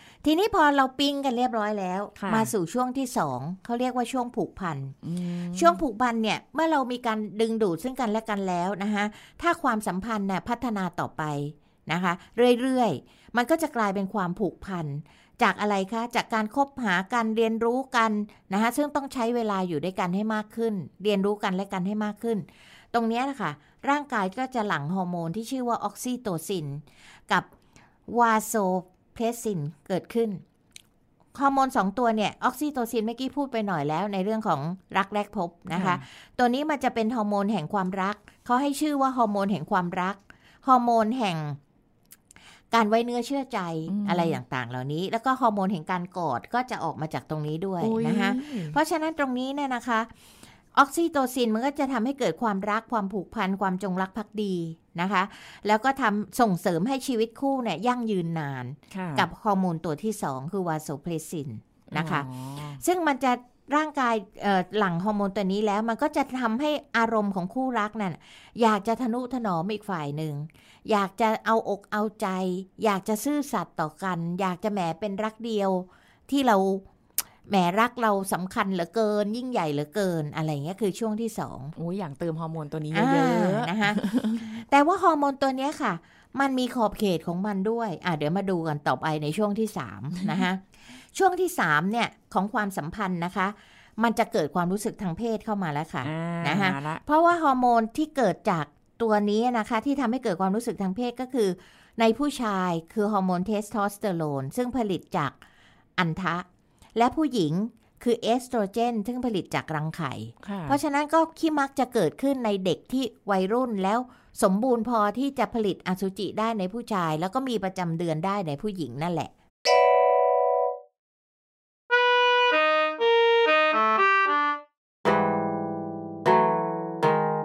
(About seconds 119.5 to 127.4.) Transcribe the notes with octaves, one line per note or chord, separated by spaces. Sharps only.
B4 C#5 D5 E5 F#5 B5
B4
D#4
A#4
D#4
A3
G4
D4
G#2 E3 G3 F#5
E3 F#3 A3
D#3 G#3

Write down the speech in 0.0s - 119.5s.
ทีนี้พอเราปิ๊งกันเรียบร้อยแล้วค่ะมาสู่ช่วงที่สองเขาเรียกว่าช่วงผูกพันอืมช่วงผูกพันเนี่ยเมื่อเรามีการดึงดูดซึ่งกันและกันแล้วนะคะถ้าความสัมพันธ์เนี่ยพัฒนาต่อไปนะคะเรื่อยๆ มันก็จะกลายเป็นความผูกพันจากอะไรคะ จากการคบหากันเรียนรู้กันนะคะซึ่งต้องใช้เวลาอยู่ด้วยกันให้มากขึ้น เรียนรู้กันและกันให้มากขึ้นตรงเนี้ยนะคะร่างกายก็จะหลั่งฮอร์โมนที่ชื่อว่าออกซิโตซินกับวาโซเพรสซินเกิดขึ้นฮอร์โมนสองตัวเนี่ยออกซิโตซินเมื่อกี้พูดไปหน่อยแล้วในเรื่องของรักแรกพบนะคะตัวนี้มันจะเป็นฮอร์โมนแห่งความรักเขาให้ชื่อว่าฮอร์โมนแห่งความรักฮอร์โมนแห่งการไว้เนื้อเชื่อใจอืมอะไรต่างๆ เหล่านี้ แล้วก็ฮอร์โมนแห่งการกอดก็จะออกมาจากตรงนี้ด้วยโอ้ยนะคะเพราะฉะนั้นตรงนี้เนี่ยนะคะออกซิโตซินมันก็จะทำให้เกิดความรักความผูกพันความจงรักภักดีนะคะแล้วก็ทำส่งเสริมให้ชีวิตคู่เนี่ยยั่งยืนนานค่ะกับฮอร์โมนตัวที่สองคือวาโซเพรสซินนะคะอ๋อซึ่งมันจะร่างกายเอ่อหลั่งฮอร์โมนตัวนี้แล้วมันก็จะทำให้อารมณ์ของคู่รักนั่นอยากจะทะนุถนอมอีกฝ่ายหนึ่งอยากจะเอาอกเอาใจอยากจะซื่อสัตย์ต่อกัน อยากจะแหมเป็นรักเดียวที่เราแหมรักเราสำคัญเหลือเกิน ยิ่งใหญ่เหลือเกิน อะไรเงี้ยคือช่วงที่สองโอ้ยอยากเติมฮอร์โมนตัวนี้อ่าเยอะนะคะแต่ว่าฮอร์โมนตัวเนี้ยค่ะมันมีขอบเขตของมันด้วย อะเดี๋ยวมาดูกันต่อไปในช่วงที่สามนะคะช่วงที่สามเนี่ย ของความสัมพันธ์นะคะมันจะเกิดความรู้สึกทางเพศเข้ามาแล้วค่ะๆอ่านะคะมาละเพราะว่าฮอร์โมนที่เกิดจากตัวนี้นะคะ ที่ทำให้เกิดความรู้สึกทางเพศก็คือในผู้ชายคือฮอร์โมนเทสโทสเตอโรนซึ่งผลิตจากอัณฑะและผู้หญิงคือเอสโตรเจน ซึ่งผลิตจากรังไข่ค่ะเพราะฉะนั้นก็ขี้มักจะเกิดขึ้นในเด็กที่วัยรุ่นแล้วสมบูรณ์พอที่จะผลิตอสุจิได้ในผู้ชาย แล้วก็มีประจำเดือนได้ในผู้หญิงนั่นแหละ